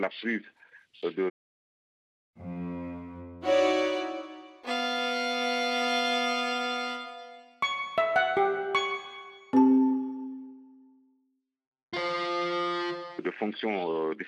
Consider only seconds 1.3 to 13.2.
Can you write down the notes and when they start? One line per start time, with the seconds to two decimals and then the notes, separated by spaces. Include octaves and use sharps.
2.38 F2
3.42 D#4 E4 F#4 C#5 D5
4.65 B3 F5
7.62 C#6
7.98 E5
8.16 F#5
8.37 G4
8.75 C#6
9.53 C4 G4 A5
11.93 F4 C5